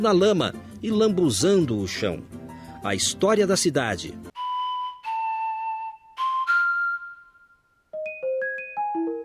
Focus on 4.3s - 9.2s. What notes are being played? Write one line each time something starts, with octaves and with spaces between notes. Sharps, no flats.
B5
A5
C6
F6
D#5
D#7
C5
G#6
D#7
G#5
E4
A#4